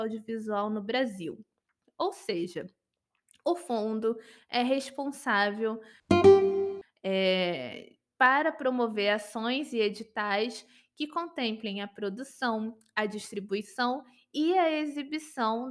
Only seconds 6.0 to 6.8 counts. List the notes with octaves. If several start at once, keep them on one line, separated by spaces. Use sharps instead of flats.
F4
G4